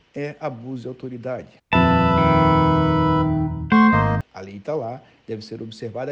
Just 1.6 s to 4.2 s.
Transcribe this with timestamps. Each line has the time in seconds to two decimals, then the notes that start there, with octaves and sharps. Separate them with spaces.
1.73 D#1 F2 B4 E5 A5 B5
2.18 D#3
3.72 A3 C5 F#5 C6 C#6
3.92 G#1 A#3 D#5